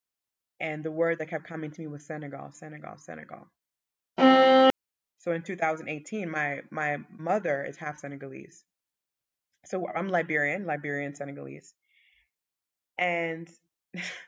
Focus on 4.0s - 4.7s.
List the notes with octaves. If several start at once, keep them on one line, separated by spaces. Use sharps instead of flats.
C4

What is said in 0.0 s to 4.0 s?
and the word that kept coming to me was Senegal, Senegal, Senegal.